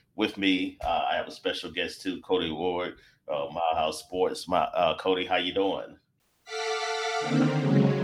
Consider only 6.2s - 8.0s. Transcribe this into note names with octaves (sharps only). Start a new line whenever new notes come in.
A4 F5 F#5 D6 F6 B6
D3 D#3 A#3 C4
C#3 F#3 G#3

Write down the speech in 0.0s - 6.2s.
with me, uh, I have a special guest too, Cody Roark, uh, Mile High Sports. My uh, Cody, how you doing?